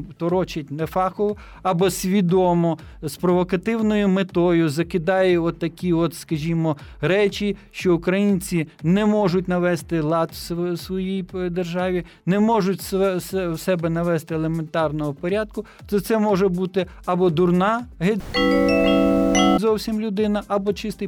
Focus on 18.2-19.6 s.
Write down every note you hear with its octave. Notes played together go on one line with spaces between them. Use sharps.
G3 C#4 E4 B4
C#5
E5
G3 C#4 E4
G3 C#4 E4 F#5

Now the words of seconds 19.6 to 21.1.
зовсім людина, або чистий